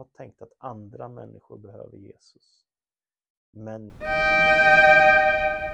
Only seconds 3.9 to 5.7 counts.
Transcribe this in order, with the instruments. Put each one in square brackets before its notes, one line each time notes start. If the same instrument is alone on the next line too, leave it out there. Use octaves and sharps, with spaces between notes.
[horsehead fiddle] D#5 G5